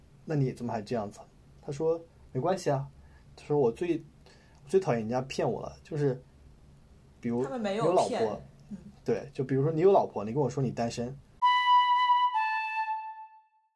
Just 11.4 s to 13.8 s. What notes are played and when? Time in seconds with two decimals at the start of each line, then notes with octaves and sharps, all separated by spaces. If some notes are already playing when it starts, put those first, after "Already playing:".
11.42 B5
12.34 A5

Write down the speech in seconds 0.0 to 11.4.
那你怎么还这样子？”他说：“没关系啊。”他说：“我最我最讨厌人家骗我了，就是比如他们没有老骗婆，，对，就比如说你有老婆，你跟我说你单身，